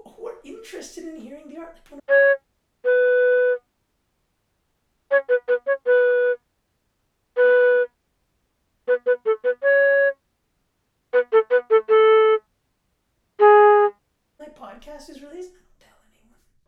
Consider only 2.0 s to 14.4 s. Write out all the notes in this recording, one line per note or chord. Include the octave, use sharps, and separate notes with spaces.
C#5
B4
C#5
B4
B4
C#5
B4
B4
B4
B4
A4
B4
C#5
B4
A4
B4
A4
A4
G#4